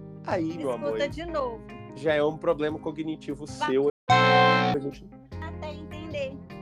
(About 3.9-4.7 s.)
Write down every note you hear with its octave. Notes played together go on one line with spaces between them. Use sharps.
B1 C4 A4 C5 F#5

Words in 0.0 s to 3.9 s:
aí, meu amor, Escuta de novo, já é um problema cognitivo seu.